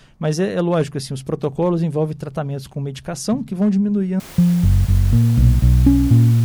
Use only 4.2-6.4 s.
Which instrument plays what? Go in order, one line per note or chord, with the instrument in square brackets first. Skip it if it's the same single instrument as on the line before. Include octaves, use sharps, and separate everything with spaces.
[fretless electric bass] F3
F#1
F#1
A#2
B1
B1
C#4
A#2